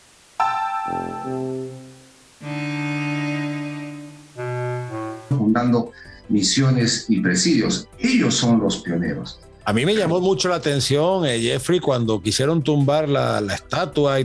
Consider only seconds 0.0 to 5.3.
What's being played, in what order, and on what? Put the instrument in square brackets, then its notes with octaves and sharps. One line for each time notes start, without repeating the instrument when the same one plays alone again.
[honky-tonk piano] G5 A5 E6
[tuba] F1
C3
[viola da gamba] D3 D#4
[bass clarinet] B2
A2